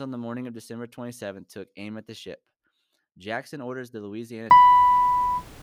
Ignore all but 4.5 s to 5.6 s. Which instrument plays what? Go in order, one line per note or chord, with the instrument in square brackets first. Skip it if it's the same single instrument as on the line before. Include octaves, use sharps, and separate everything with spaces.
[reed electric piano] B5